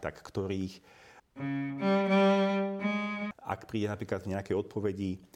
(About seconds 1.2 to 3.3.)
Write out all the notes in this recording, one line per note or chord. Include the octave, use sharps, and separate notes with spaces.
C#3
G3
G3
G#3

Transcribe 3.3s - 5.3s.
ak príde napríklad v nejakej odpovedi